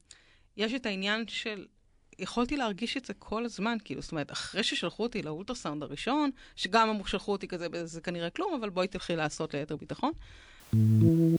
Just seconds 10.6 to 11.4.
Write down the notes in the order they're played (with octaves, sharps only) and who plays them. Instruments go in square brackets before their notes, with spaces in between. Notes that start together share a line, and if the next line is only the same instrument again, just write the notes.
[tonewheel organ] A2
E3